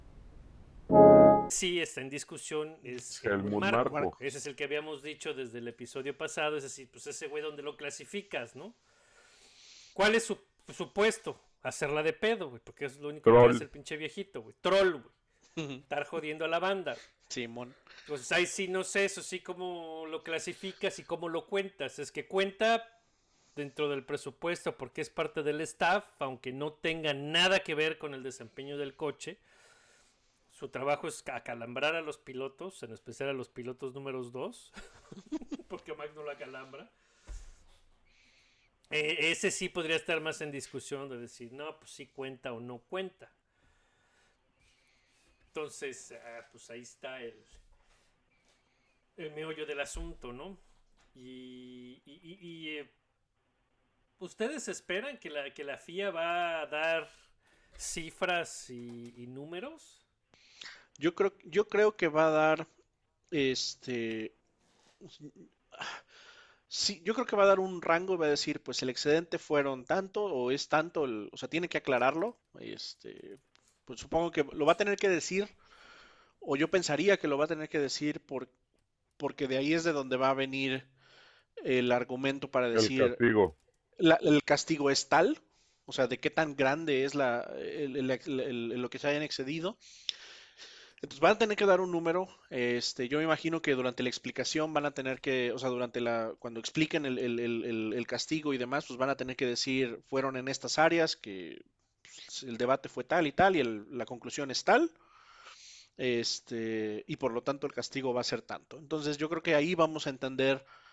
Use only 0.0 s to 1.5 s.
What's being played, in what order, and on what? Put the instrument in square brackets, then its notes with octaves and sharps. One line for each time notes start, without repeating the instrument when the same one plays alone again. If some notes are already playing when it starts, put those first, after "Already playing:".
[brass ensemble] F2 C#3 G#3 D#4 G#4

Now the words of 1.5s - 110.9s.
sí está en discusión, es Helmut Marko. Marko. Ese es el que habíamos dicho desde el episodio pasado. Ese sí, pues ese güey donde lo clasificas, ¿no? ¿Cuál es su, su puesto? Hacerla de pedo, güey, porque es lo único Troll. que hace el pinche viejito, güey. Troll, güey. Estar jodiendo a la banda. Simón. Entonces ahí sí no sé, eso sí cómo lo clasificas y cómo lo cuentas. Es que cuenta dentro del presupuesto porque es parte del staff, aunque no tenga nada que ver con el desempeño del coche. Su trabajo es acalambrar a los pilotos, en especial a los pilotos números 2, porque Max no lo acalambra. Eh, ese sí podría estar más en discusión de decir, no, pues sí cuenta o no cuenta. Entonces, ah, pues ahí está el, el meollo del asunto, ¿no? Y, eh, ustedes esperan que la, que la FIA va a dar cifras y, números. Yo creo, yo creo que va a dar este sí, yo creo que va a dar un rango y va a decir, pues el excedente fueron tanto o es tanto, o sea, tiene que aclararlo. Este, pues supongo que lo va a tener que decir, o yo pensaría que lo va a tener que decir por, porque de ahí es de donde va a venir el argumento para El decir castigo. la- el castigo es tal, o sea, de qué tan grande es la, el- el- el- el- lo que se hayan excedido. Entonces van a tener que dar un número. Este, yo me imagino que durante la explicación van a tener que, o sea, durante la, cuando expliquen el, el- el- el- el castigo y demás, pues van a tener que decir, fueron en estas áreas, que el debate fue tal y tal, y el- la conclusión es tal. Este, y por lo tanto el castigo va a ser tanto. Entonces yo creo que ahí vamos a entender